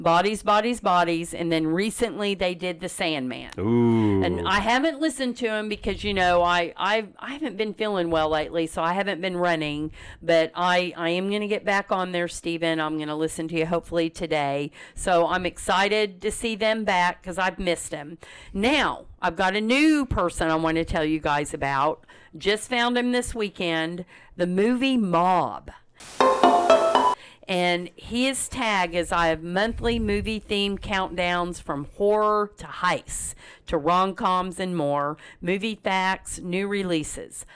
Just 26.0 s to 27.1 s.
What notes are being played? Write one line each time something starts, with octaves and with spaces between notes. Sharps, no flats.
C5
F4
E5
B5